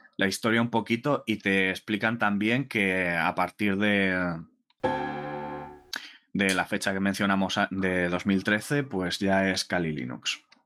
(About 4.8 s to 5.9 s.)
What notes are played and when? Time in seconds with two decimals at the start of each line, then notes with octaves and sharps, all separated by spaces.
4.83 D2 C4 G5 A5 G#6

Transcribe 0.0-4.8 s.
la historia un poquito y te explican también que a partir de,